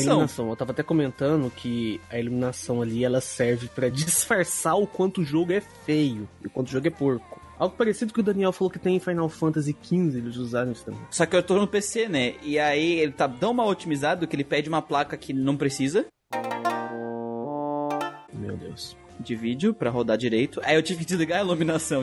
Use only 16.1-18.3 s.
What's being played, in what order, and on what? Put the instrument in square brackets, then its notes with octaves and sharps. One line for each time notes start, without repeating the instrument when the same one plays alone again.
[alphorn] A#2 [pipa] C4 D#4
[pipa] C4
A#3 D4
F4
D#4 G4
[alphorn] A#2
D3
[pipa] G4
F4 A4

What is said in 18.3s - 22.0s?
Meu Deus. De vídeo pra rodar direito. Aí eu tive que desligar a iluminação.